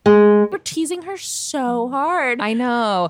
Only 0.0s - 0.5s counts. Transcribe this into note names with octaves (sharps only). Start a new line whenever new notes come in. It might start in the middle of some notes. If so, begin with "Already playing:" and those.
G#3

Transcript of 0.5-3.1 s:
were teasing her so hard. I know.